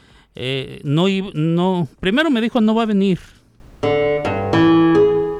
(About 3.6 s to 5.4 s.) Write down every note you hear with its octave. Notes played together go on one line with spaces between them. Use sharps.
D3
G2
E3
G#4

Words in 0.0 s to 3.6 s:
eh, no, no, primero me dijo no va a venir